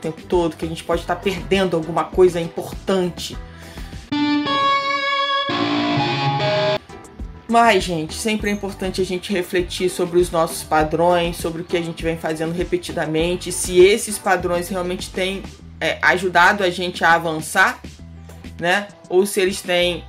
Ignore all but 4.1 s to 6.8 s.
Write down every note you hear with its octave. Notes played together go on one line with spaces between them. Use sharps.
D4
C#5
D4 F4
C#3 G#5
G4 D#5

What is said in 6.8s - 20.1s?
Mas, gente, sempre é importante a gente refletir sobre os nossos padrões, sobre o que a gente vem fazendo repetidamente, se esses padrões realmente têm é, ajudado a gente a avançar, né? Ou se eles têm